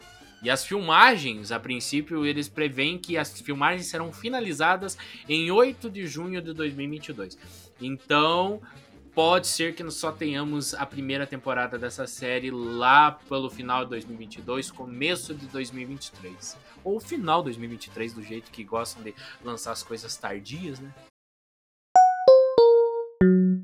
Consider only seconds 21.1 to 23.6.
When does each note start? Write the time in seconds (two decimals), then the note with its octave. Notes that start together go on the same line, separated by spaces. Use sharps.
21.96 F#5
22.28 C5
22.58 A#4
23.21 F#3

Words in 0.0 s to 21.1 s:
E as filmagens, a princípio, eles preveem que as filmagens serão finalizadas em 8 de junho de 2022. Então, pode ser que nós só tenhamos a primeira temporada dessa série lá pelo final de 2022, começo de 2023. Ou final de 2023, do jeito que gostam de lançar as coisas tardias, né?